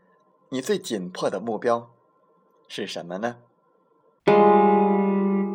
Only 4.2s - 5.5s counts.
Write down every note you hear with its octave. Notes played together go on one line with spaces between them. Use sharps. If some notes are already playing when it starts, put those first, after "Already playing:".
G3 G#3 F4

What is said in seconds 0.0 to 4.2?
你最紧迫的目标是什么呢？